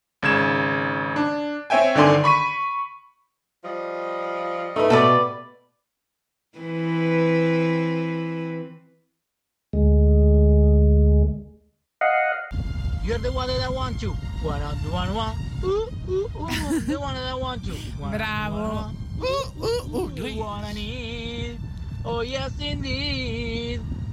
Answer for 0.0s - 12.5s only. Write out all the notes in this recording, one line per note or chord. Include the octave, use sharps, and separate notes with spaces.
G#1 C#3 G#6 E7
D4
C4 C#5 E5 G5 G#5
G1 D3 D#3 D5 G#5 C6
B5 C#6 B6 D#7
F3 G3 D#5
A3 D#4 B4
B2 G4 A4 B4 D5
E3 C4 B4
D2 G#3
D#5 F5 F#5